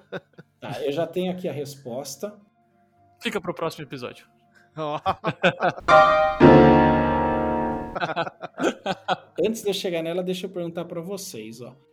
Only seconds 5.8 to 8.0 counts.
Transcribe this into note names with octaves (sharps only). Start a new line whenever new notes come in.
D#5 G5 C6 D6 F6
D#2 D3 F3 C#4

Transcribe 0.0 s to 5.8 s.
Tá, eu já tenho aqui a resposta. Fica pro próximo episódio.